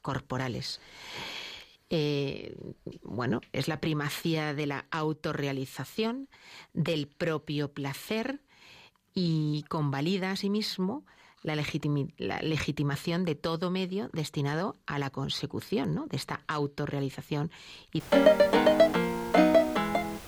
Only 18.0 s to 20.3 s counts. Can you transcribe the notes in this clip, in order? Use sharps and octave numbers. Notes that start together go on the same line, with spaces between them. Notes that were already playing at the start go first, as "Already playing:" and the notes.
G3 A#3 C#4 D5
D#5
D5
D#3 G#3 B3 D#4 A#4
D#5
E5
F3 A#3
F#3 B3 D#4 F5
E5
E3 G#3
F5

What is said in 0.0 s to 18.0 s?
corporales. Eh, bueno, es la primacía de la autorrealización, del propio placer y convalida asimismo la, la legitimación de todo medio destinado a la consecución ¿no? de esta autorrealización y